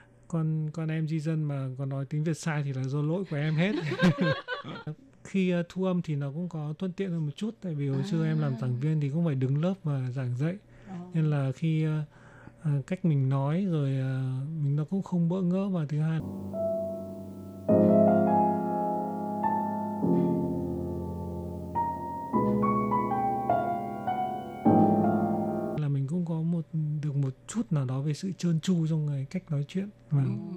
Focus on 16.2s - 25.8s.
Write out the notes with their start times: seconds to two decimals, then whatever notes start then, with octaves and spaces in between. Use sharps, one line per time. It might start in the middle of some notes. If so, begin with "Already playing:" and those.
Already playing: G1 F#2 D#3
16.53 E5
17.68 G#2 F3 G#3 C4 D#5
17.89 E5
18.08 F5
18.27 G#5
19.43 A5
20.02 F1 F2 C#3 F3
21.75 A#5
22.33 C#2 B2 G#3 B3 B5
22.62 C#6
22.91 B5
23.11 G5
23.49 F5
24.07 F#5
24.65 A#1 G#2 E3 A3 C#4 G5
25.04 F5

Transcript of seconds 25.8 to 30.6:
là mình cũng có một được một chút nào đó về sự trơn tru trong cái cách nói chuyện vâng.